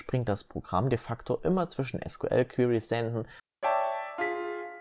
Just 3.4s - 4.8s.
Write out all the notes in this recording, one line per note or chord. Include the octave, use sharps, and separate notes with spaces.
C#5 D5 E5 G5 A5
F4 G#4 B6